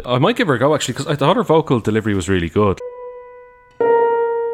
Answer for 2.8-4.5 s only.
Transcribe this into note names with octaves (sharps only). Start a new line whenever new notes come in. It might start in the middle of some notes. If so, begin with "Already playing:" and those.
Already playing: B4
A#4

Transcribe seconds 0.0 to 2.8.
I might give her a go actually because I thought her vocal delivery was really good.